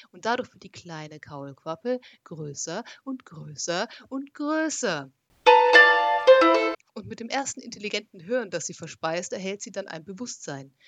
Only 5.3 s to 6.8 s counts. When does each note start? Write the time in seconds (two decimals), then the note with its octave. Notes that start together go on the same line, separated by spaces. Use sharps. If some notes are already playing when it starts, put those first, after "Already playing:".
5.46 B4 A5 A#5
5.73 D5 F5 A5
6.27 C5
6.41 E4
6.54 A4